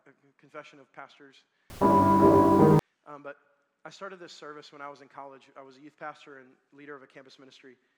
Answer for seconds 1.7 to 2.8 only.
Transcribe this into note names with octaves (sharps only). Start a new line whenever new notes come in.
G1 G2 G3 C#4 E4
G1 G2 G3 C#4 E4
D#3 G#3 D#4